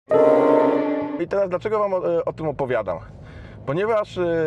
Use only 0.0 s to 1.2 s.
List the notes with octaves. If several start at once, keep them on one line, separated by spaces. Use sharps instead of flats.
C#2 C3 C#4 D4 A4 A#4 D#5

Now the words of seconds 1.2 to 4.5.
i teraz dlaczego Wam o, o tym opowiadam? Ponieważ